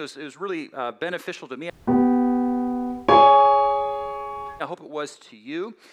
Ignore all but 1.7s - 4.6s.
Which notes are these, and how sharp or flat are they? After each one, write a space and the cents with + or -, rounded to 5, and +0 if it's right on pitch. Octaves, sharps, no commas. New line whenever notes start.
B3 +5 G4 -10
G#4 +0 C#5 +15 G#5 +0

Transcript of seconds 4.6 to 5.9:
I hope it was to you.